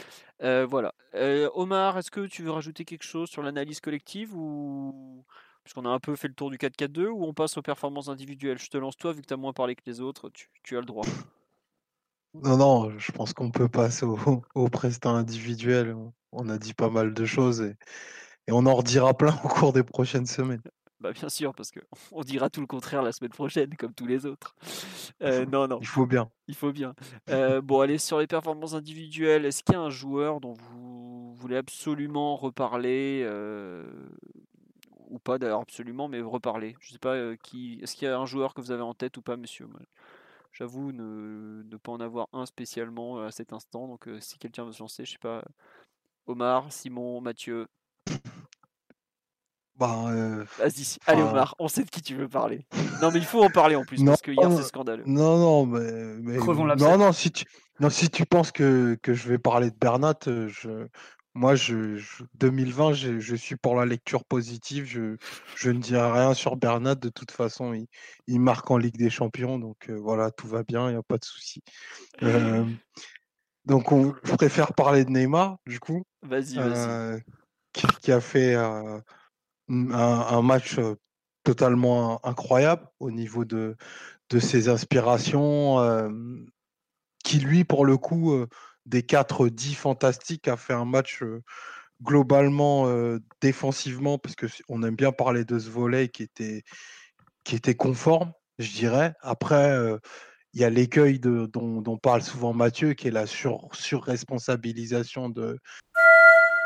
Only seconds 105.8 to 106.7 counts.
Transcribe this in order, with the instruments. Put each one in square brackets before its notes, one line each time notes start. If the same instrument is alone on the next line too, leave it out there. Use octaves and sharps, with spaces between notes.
[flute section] E5 F6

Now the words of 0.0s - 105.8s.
Hein. Voilà. Omar, est-ce que tu veux rajouter quelque chose sur l'analyse collective ou puisqu'on a un peu fait le tour du 4-4-2, ou on passe aux performances individuelles? Je te lance toi, vu que tu as moins parlé que les autres, tu, tu as le droit. Non, non, je pense qu'on peut passer au, au prestat individuel. On a dit pas mal de choses et, et on en redira plein au cours des prochaines semaines. Bah bien sûr, parce qu'on dira tout le contraire la semaine prochaine, comme tous les autres. Euh, non, non. Il faut bien. Il faut bien. Euh, bon, allez, sur les performances individuelles, est-ce qu'il y a un joueur dont vous voulez absolument reparler euh, ou pas d'ailleurs absolument, mais reparler. Je sais pas euh, qui. Est-ce qu'il y a un joueur que vous avez en tête ou pas, monsieur? J'avoue ne, ne, pas en avoir un spécialement euh, à cet instant. Donc euh, si quelqu'un veut se lancer, je sais pas. Omar, Simon, Mathieu. Bah, euh... Vas-y, allez Omar, on sait de qui tu veux parler. Non mais il faut en parler en plus non, parce que hier c'est scandaleux. Non non mais, mais non non si tu non si tu penses que, que je vais parler de Bernat, je moi, je, je 2020, je, je, suis pour la lecture positive. Je, je ne dirai rien sur Bernat. De toute façon, il, il marque en Ligue des Champions. Donc euh, voilà, tout va bien, il n'y a pas de souci. Euh, donc, on, je préfère parler de Neymar, du coup. Vas-y, vas-y. Euh, qui, qui, a fait un, un, match totalement incroyable au niveau de, de ses inspirations, qui lui, pour le coup, des 4-10 fantastiques, a fait un match globalement défensivement, parce qu'on aime bien parler de ce volet qui était, qui était conforme, je dirais. Après, il y a l'écueil dont, parle souvent Mathieu, qui est la sur, surresponsabilisation de,